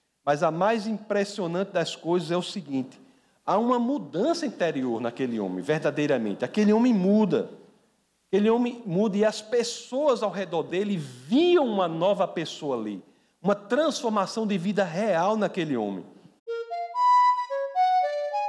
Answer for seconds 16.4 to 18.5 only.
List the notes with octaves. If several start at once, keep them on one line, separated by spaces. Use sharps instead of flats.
A#4
F5
B5
B5
C#5
F#5
D5
G#5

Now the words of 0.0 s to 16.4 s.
Mas a mais impressionante das coisas é o seguinte: há uma mudança interior naquele homem, verdadeiramente. Aquele homem muda. Aquele homem muda e as pessoas ao redor dele viam uma nova pessoa ali, uma transformação de vida real naquele homem.